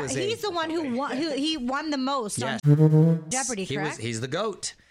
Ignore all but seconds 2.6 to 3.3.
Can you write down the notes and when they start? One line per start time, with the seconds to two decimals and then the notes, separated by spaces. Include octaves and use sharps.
2.64 D3
2.77 D#3
2.91 D#3
3.03 E3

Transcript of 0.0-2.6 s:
It was a- He's the one who won, who he won the most on Yes,